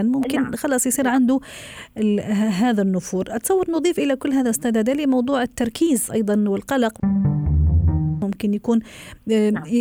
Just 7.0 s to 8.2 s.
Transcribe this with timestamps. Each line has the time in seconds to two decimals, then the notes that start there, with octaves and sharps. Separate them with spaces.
7.03 G3
7.25 D3
7.46 D#2
7.67 F2
7.88 D#3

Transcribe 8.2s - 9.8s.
ممكن يكون آه، نعم.